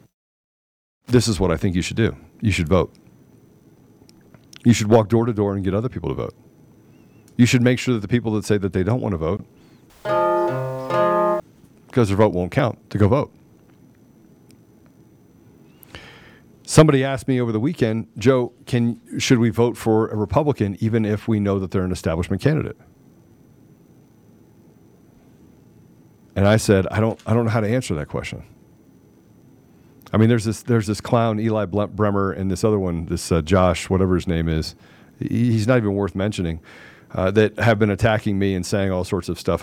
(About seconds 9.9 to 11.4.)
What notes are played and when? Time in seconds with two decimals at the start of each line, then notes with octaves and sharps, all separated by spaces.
10.05 F3 G#3
10.48 C3
10.90 F3 G#3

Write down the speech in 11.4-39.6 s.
because their vote won't count, to go vote. Somebody asked me over the weekend, Joe, can should we vote for a Republican even if we know that they're an establishment candidate? And I said, I don't I don't know how to answer that question. I mean, there's this there's this clown Eli Bremer and this other one, this uh, Josh, whatever his name is. He's not even worth mentioning. Uh, that have been attacking me and saying all sorts of stuff.